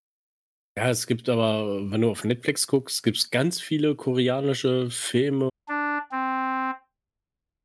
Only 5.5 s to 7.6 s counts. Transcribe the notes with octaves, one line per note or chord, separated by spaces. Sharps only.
D4
C4